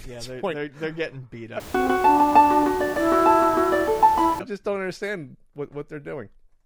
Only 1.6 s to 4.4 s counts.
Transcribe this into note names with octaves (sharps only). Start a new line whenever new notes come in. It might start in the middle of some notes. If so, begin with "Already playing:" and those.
C4 D4 F#4
F#4
D4 A5
A5
A5
F#4
F#4
D5
E4 D5
F#4
A5
F#4
F#4
D5
A4
A5
E4 B5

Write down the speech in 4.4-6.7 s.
I just don't understand what what they're doing.